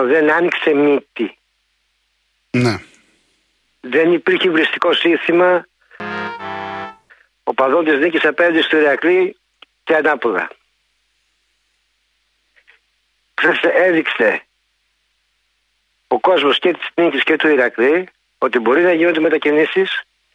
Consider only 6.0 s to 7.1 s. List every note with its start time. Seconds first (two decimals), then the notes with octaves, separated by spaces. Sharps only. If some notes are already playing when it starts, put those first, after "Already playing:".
Already playing: G#2 F3 G#3
6.10 A#4
6.38 G2 E3 G3 A4